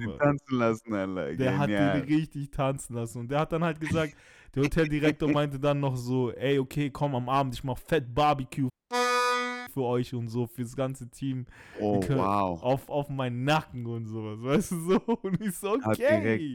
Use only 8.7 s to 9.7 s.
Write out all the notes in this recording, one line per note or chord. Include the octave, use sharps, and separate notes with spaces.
B3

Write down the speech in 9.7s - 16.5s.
für euch und so, fürs ganze Team. Oh, wow. Auf, auf meinen Nacken und sowas, weißt du so? Und ich so, Hat direkt okay.